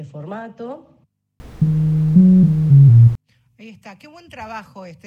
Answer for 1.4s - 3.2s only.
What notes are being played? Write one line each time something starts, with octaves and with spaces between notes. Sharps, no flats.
D#3
F#3
D#3
C#3
A#2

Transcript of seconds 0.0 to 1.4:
formato.